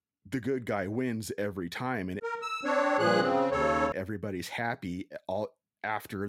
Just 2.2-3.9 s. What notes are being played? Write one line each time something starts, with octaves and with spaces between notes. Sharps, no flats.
A#4
E6
C4 D4 C#5
G2 A#2 F3 G#4 F#6
C#3 C4
D#2 C#3 A4 C#5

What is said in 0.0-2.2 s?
the good guy wins every time and